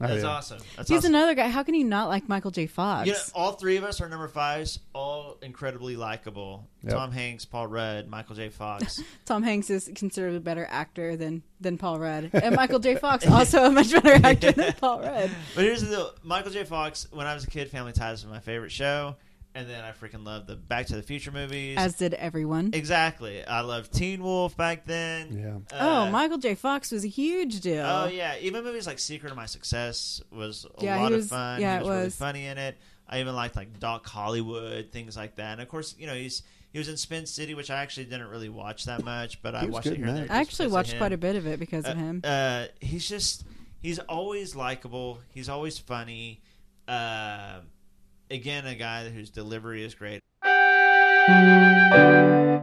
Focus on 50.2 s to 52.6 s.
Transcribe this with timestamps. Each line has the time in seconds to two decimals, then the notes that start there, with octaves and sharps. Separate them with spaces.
50.44 G4 F#5 G5
51.28 F#3 F#4
51.91 D3 B3 D5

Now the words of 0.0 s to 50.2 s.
Oh, That's yeah. awesome. That's He's awesome. another guy. How can you not like Michael J. Fox? You know, all three of us are number fives, all incredibly likable. Yep. Tom Hanks, Paul Rudd, Michael J. Fox. Tom Hanks is considered a better actor than than Paul Rudd, and Michael J. Fox also a much better actor than Paul Rudd. but here's the deal: Michael J. Fox. When I was a kid, Family Ties was my favorite show. And then I freaking love the Back to the Future movies. As did everyone. exactly, I loved Teen Wolf back then. Yeah. Uh, oh, Michael J. Fox was a huge deal. Oh yeah, even movies like Secret of My Success was a Yeah, lot he of fun. yeah, he it was, really was. funny in it. I even liked like Doc Hollywood, things like that. And of course, you know, he's he was in Spin City, which I actually didn't really watch that much, but I watched it here and there. I actually watched quite a bit of it because of Uh, him. Uh, he's just he's always likable. He's always funny. Again, a guy whose delivery is great.